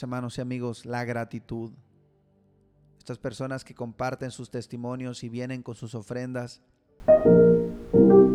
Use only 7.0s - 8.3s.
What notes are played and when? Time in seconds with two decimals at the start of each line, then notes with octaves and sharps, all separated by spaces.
7.08 D#5
7.25 A#1 A#2 F3 A#4
7.93 C2 C3 G3 A#4
8.10 G4